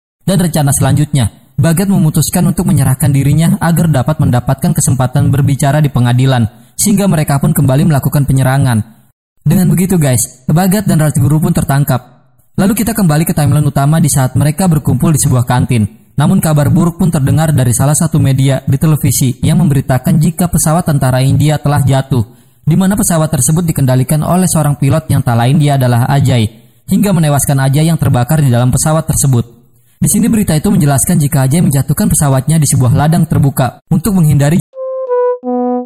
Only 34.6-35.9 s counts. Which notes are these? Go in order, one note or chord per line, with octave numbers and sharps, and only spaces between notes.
C5
B4
B3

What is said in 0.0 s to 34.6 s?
Dan rencana selanjutnya, Bhagat memutuskan untuk menyerahkan dirinya agar dapat mendapatkan kesempatan berbicara di pengadilan sehingga mereka pun kembali melakukan penyerangan. Dengan begitu guys, Bagat dan Rajguru pun tertangkap. Lalu kita kembali ke timeline utama di saat mereka berkumpul di sebuah kantin. Namun kabar buruk pun terdengar dari salah satu media di televisi yang memberitakan jika pesawat tentara India telah jatuh, di mana pesawat tersebut dikendalikan oleh seorang pilot yang tak lain dia adalah Ajay, hingga menewaskan Ajay yang terbakar di dalam pesawat tersebut. Di sini berita itu menjelaskan jika Ajay menjatuhkan pesawatnya di sebuah ladang terbuka untuk menghindari